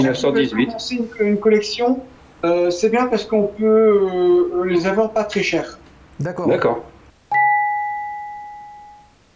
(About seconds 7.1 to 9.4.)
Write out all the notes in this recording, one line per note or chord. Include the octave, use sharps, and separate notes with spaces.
G#5 B6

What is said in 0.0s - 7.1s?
1918. Si on peut commencer une, une collection, euh, c'est bien parce qu'on peut euh, les avoir pas très cher. D'accord. D'accord.